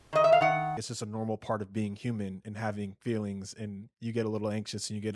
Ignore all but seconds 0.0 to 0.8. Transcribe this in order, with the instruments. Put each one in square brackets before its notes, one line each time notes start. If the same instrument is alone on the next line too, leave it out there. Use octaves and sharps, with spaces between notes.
[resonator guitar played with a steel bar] D#3 D#5
E5
F5
D#3 F#5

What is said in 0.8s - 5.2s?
it's just a normal part of being human and having feelings and you get a little anxious and you get